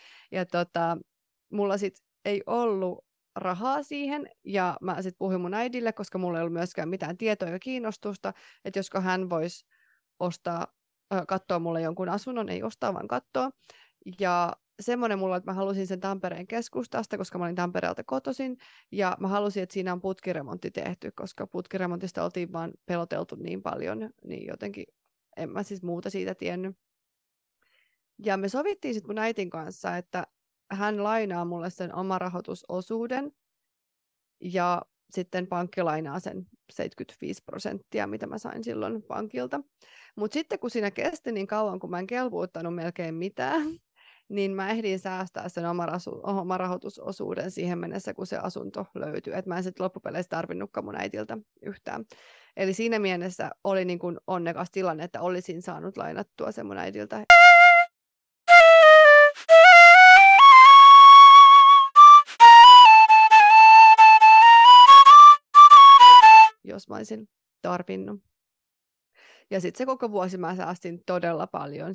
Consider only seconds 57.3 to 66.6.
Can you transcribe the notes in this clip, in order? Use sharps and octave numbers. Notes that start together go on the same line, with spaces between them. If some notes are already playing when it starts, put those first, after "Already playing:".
Already playing: F5
F5
E5
D#5
D5
E5
F#5
F5
F#5
G5
C#6
C6
C#6
D6
A#5
B5
A5
A5
A5
G#5
A5
A5
A5
A#5
B5
C#6
C#6
D6
D6
D6
C#6
B5
A5